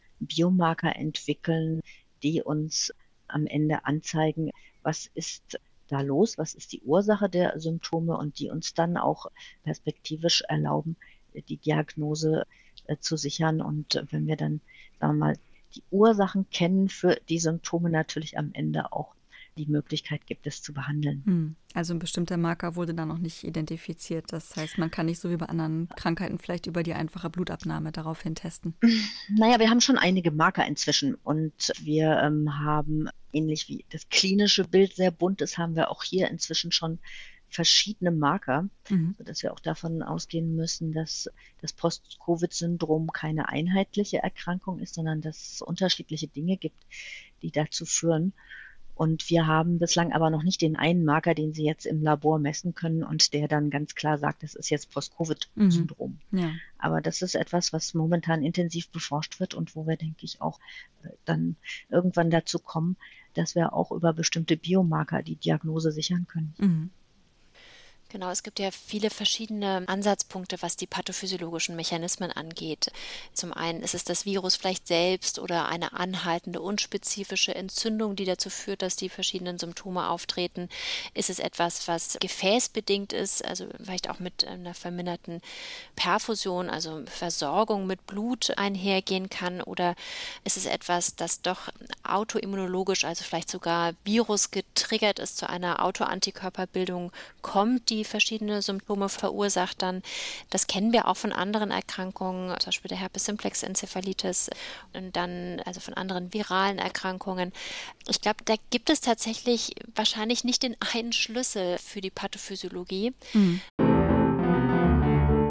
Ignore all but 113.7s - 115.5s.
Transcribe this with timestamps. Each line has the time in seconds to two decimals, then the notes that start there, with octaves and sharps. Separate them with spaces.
113.79 C3 E3 A3 C4
113.94 E2
114.08 C3 E3 A3 C4
114.24 C3
114.39 F3 B3
114.54 C3
114.69 F3 B3
114.84 D2
114.99 D3 A3
115.14 D2
115.28 D3 A3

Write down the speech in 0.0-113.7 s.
Biomarker entwickeln, die uns am Ende anzeigen, was ist da los, was ist die Ursache der Symptome und die uns dann auch perspektivisch erlauben, die Diagnose äh, zu sichern. Und wenn wir dann, sagen wir mal, die Ursachen kennen für die Symptome natürlich am Ende auch die Möglichkeit gibt, es zu behandeln. Hm. Also ein bestimmter Marker wurde da noch nicht identifiziert. Das heißt, man kann nicht so wie bei anderen Krankheiten vielleicht über die einfache Blutabnahme daraufhin testen. Naja, wir haben schon einige Marker inzwischen und wir ähm, haben ähnlich wie das klinische Bild sehr bunt ist, haben wir auch hier inzwischen schon verschiedene Marker, mhm. sodass wir auch davon ausgehen müssen, dass das Post-Covid-Syndrom keine einheitliche Erkrankung ist, sondern dass es unterschiedliche Dinge gibt, die dazu führen. Und wir haben bislang aber noch nicht den einen Marker, den Sie jetzt im Labor messen können und der dann ganz klar sagt, das ist jetzt Post-Covid-Syndrom. Mhm. Ja. Aber das ist etwas, was momentan intensiv beforscht wird und wo wir, denke ich, auch äh, dann irgendwann dazu kommen, dass wir auch über bestimmte Biomarker die Diagnose sichern können. Mhm. Genau, es gibt ja viele verschiedene Ansatzpunkte, was die pathophysiologischen Mechanismen angeht. Zum einen ist es das Virus vielleicht selbst oder eine anhaltende, unspezifische Entzündung, die dazu führt, dass die verschiedenen Symptome auftreten. Ist es etwas, was gefäßbedingt ist, also vielleicht auch mit einer verminderten Perfusion, also Versorgung mit Blut einhergehen kann? Oder ist es etwas, das doch autoimmunologisch, also vielleicht sogar virusgetriggert ist, zu einer Autoantikörperbildung kommt, die die verschiedene Symptome verursacht dann. Das kennen wir auch von anderen Erkrankungen, zum Beispiel der Herpes simplex Enzephalitis und dann also von anderen viralen Erkrankungen. Ich glaube, da gibt es tatsächlich wahrscheinlich nicht den einen Schlüssel für die Pathophysiologie, mhm.